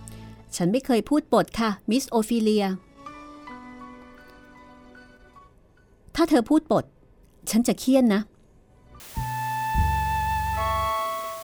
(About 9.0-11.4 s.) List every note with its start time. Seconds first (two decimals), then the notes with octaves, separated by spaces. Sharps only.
9.17 B2 A5
9.74 C#2 F#2
10.54 E5 C#6